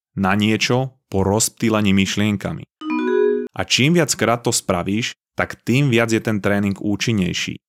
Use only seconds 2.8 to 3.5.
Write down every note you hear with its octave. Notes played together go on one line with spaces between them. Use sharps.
D#4
B3
F#4
G#4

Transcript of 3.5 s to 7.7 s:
A čím viackrát to spravíš, tak tým viac je ten tréning účinnejší.